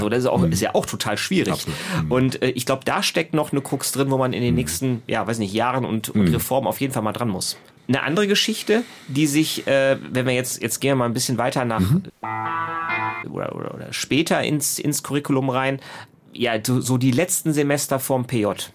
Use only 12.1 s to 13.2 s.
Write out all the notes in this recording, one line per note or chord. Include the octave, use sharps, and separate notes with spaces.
A2
E3
E3
A2 F4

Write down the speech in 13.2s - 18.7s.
oder, oder, oder später ins, ins Curriculum rein, ja, so, so die letzten Semester vorm PJ.